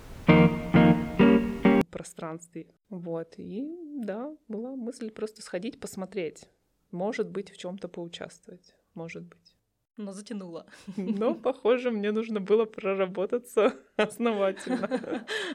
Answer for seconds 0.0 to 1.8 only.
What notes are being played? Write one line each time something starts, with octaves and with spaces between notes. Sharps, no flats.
F2 D#3 A#3 D#4
F2 D#3 A#3 D#4
G3 A#3 C#4
G3 A#3 C#4